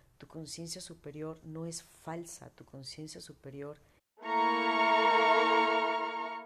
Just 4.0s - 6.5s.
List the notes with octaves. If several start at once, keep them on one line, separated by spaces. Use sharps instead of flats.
A3 A#3 E4 A#5 C#6 F6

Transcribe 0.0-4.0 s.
Tu conciencia superior no es falsa. Tu conciencia superior